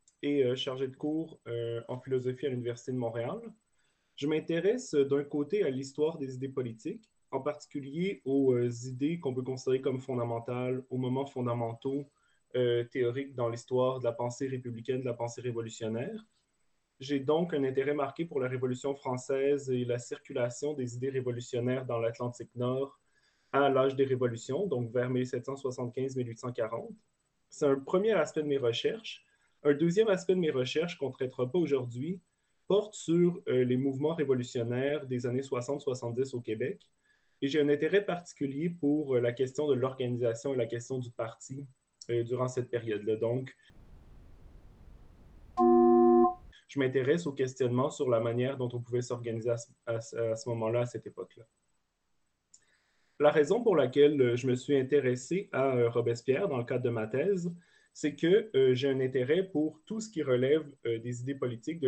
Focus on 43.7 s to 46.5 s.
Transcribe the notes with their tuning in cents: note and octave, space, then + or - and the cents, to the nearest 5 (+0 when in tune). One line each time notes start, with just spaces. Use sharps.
B3 -30 F4 +0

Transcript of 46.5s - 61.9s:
je m'intéresse au questionnement sur la manière dont on pouvait s'organiser à ce moment-là, à cette époque-là. La raison pour laquelle euh, je me suis intéressé à euh, Robespierre dans le cadre de ma thèse, c'est que euh, j'ai un intérêt pour tout ce qui relève des idées politiques, de